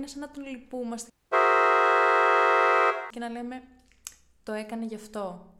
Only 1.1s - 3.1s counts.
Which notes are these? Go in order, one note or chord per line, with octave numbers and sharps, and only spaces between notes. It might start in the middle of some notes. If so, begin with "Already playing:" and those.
F#4 G#4 A#4 C5 E5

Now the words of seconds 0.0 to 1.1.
είναι σαν να τον λυπούμαστε